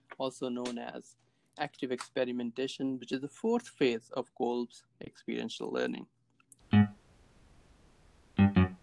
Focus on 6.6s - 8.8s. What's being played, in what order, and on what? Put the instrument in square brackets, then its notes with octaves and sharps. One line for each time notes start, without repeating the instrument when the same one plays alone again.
[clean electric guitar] G#2
G2
F#2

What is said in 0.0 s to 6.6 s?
also known as active experimentation, which is the fourth phase of Kolb's experiential learning.